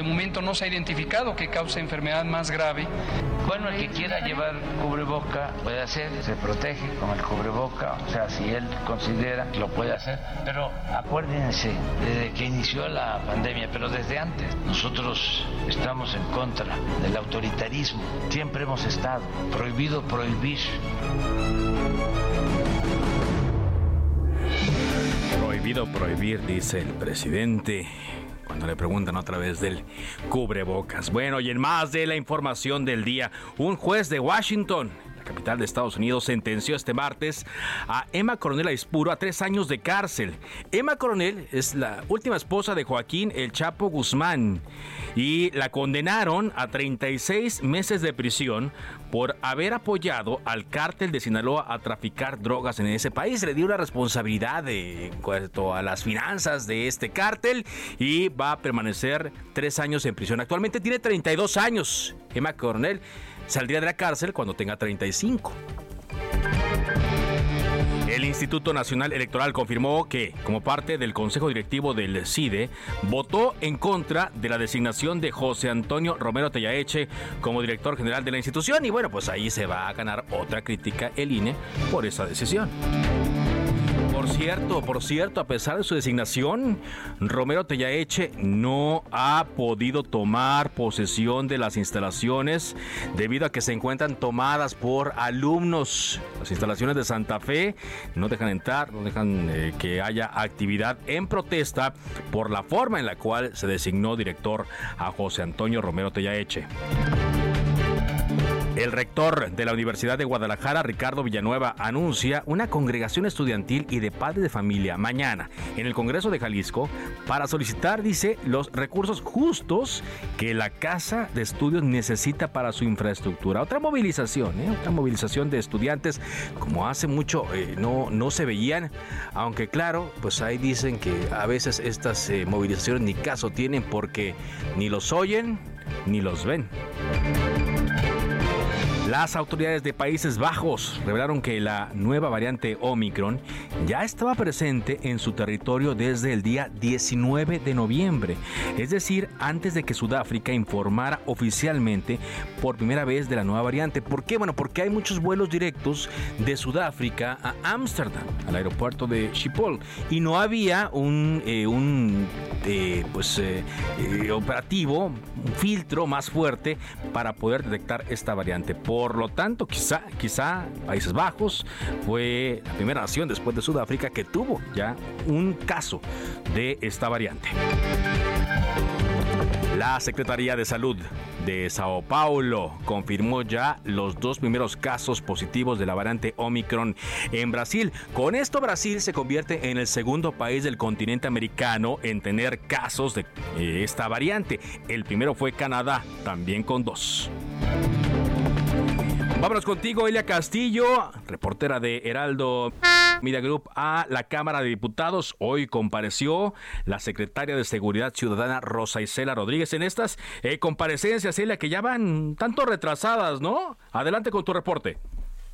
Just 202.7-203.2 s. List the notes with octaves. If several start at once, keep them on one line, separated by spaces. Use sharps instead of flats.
F4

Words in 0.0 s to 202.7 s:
momento no se ha identificado que cause enfermedad más grave. Bueno, el que quiera llevar cubreboca puede hacer, se protege con el cubreboca, o sea, si él considera lo puede hacer, pero acuérdense, desde que inició la pandemia, pero desde antes, nosotros estamos en contra del autoritarismo, siempre hemos estado, prohibido prohibir. Prohibido prohibir, dice el presidente cuando le preguntan otra vez del cubrebocas. Bueno, y en más de la información del día, un juez de Washington capital de Estados Unidos, sentenció este martes a Emma Coronel Aispuro a tres años de cárcel. Emma Coronel es la última esposa de Joaquín El Chapo Guzmán y la condenaron a 36 meses de prisión por haber apoyado al cártel de Sinaloa a traficar drogas en ese país. Le dio la responsabilidad de, en cuanto a las finanzas de este cártel y va a permanecer tres años en prisión. Actualmente tiene 32 años. Emma Coronel saldría de la cárcel cuando tenga 35. El Instituto Nacional Electoral confirmó que, como parte del Consejo Directivo del CIDE, votó en contra de la designación de José Antonio Romero Tellaeche como director general de la institución. Y bueno, pues ahí se va a ganar otra crítica el INE por esa decisión. Por cierto, por cierto, a pesar de su designación, Romero Tellaeche no ha podido tomar posesión de las instalaciones debido a que se encuentran tomadas por alumnos. Las instalaciones de Santa Fe no dejan entrar, no dejan eh, que haya actividad en protesta por la forma en la cual se designó director a José Antonio Romero Tellaeche. El rector de la Universidad de Guadalajara, Ricardo Villanueva, anuncia una congregación estudiantil y de padres de familia mañana en el Congreso de Jalisco para solicitar, dice, los recursos justos que la Casa de Estudios necesita para su infraestructura. Otra movilización, ¿eh? otra movilización de estudiantes, como hace mucho eh, no, no se veían, aunque claro, pues ahí dicen que a veces estas eh, movilizaciones ni caso tienen porque ni los oyen ni los ven. Las autoridades de Países Bajos revelaron que la nueva variante Omicron ya estaba presente en su territorio desde el día 19 de noviembre, es decir, antes de que Sudáfrica informara oficialmente por primera vez de la nueva variante. ¿Por qué? Bueno, porque hay muchos vuelos directos de Sudáfrica a Ámsterdam, al aeropuerto de Schiphol, y no había un, eh, un eh, pues, eh, operativo, un filtro más fuerte para poder detectar esta variante. Lo tanto, quizá, quizá Países Bajos fue la primera nación después de Sudáfrica que tuvo ya un caso de esta variante. La Secretaría de Salud de Sao Paulo confirmó ya los dos primeros casos positivos de la variante Omicron en Brasil. Con esto Brasil se convierte en el segundo país del continente americano en tener casos de eh, esta variante. El primero fue Canadá, también con dos. Vámonos contigo, Elia Castillo, reportera de Heraldo